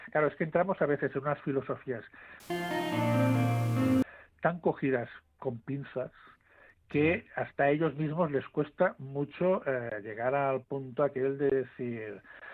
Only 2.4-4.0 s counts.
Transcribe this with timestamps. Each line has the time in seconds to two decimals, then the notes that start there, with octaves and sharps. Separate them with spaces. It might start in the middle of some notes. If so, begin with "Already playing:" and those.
2.50 F3 F4
2.71 D#4
2.92 A#2 D4
3.14 C4
3.34 D#3 A#3
3.76 G2 C4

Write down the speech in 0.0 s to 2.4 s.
Claro, es que entramos a veces en unas filosofías